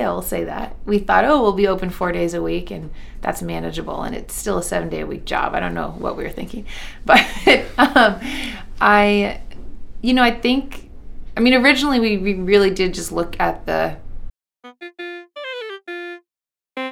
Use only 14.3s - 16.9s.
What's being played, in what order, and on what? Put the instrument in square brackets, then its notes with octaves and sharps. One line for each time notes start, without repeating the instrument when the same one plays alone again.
[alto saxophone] B3
F4
F4
D5
C5
B4
A4
G4
F4
C4